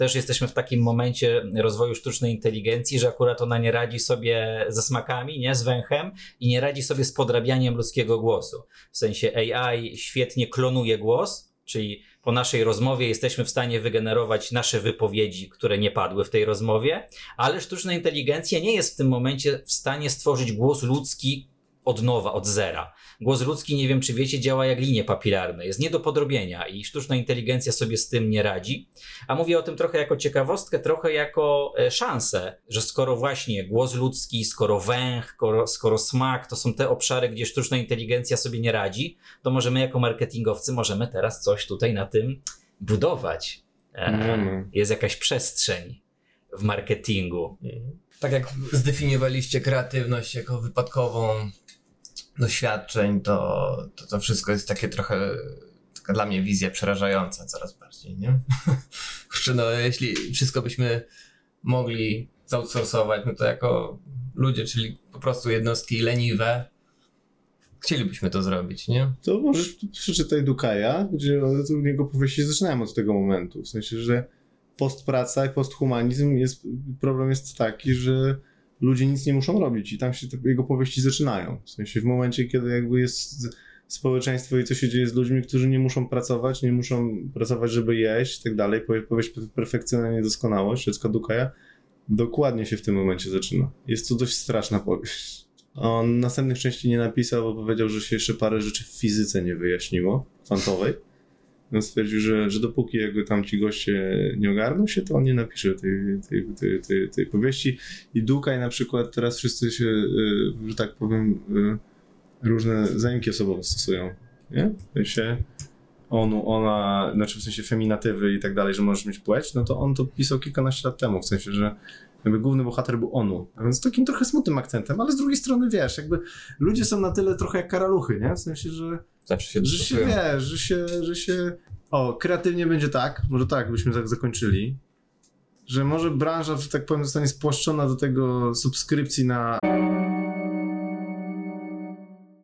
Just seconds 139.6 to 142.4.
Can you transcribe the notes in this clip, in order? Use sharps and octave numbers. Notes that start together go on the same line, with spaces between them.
F#3 G3 D#4 D5 F#5 C#7